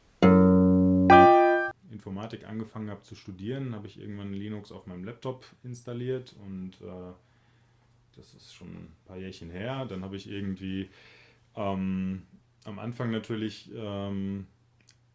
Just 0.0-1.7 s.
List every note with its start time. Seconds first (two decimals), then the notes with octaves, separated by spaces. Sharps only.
0.22 F#2
1.10 F4 D#5 G5 D6 G6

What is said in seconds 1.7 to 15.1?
Informatik angefangen habe zu studieren, habe ich irgendwann Linux auf meinem Laptop installiert und äh, das ist schon ein paar Jährchen her. Dann habe ich irgendwie ähm, am Anfang natürlich ähm,